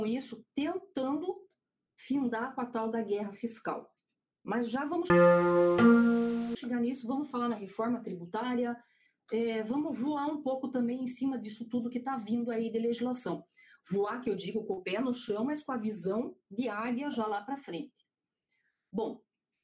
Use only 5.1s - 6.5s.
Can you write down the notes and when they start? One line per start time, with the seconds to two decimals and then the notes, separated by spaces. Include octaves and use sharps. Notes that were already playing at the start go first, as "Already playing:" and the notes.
Already playing: F3
5.78 A#3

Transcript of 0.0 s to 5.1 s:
isso, tentando findar com a tal da guerra fiscal. Mas já vamos